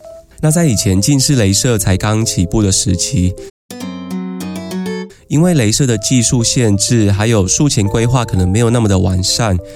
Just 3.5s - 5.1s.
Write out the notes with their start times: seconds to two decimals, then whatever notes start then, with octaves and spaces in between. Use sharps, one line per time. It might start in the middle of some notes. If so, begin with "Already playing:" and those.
3.70 B3
3.80 F#2 C4
4.11 F#3
4.40 F#2 D#4
4.56 E4
4.71 F#3 F#4
4.86 A4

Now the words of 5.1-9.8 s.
因为雷射的技术限制，还有术前规划可能没有那么的完善，